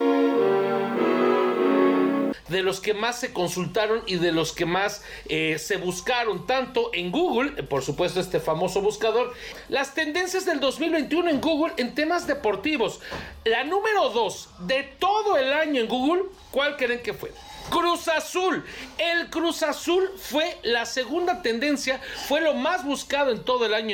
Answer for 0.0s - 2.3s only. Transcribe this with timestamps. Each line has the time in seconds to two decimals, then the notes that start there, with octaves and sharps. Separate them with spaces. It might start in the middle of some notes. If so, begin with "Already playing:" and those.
Already playing: C#4 F4 A#4
0.35 D3 G3 A#3
0.94 D#3 F#3 B3 E4 G#4
1.54 D#3 F#3 A3 C#4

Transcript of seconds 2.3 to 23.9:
de los que más se consultaron y de los que más eh, se buscaron, tanto en Google, por supuesto este famoso buscador, las tendencias del 2021 en Google en temas deportivos? La número 2 de todo el año en Google, ¿cuál creen que fue? Cruz Azul. El Cruz Azul fue la segunda tendencia, fue lo más buscado en todo el año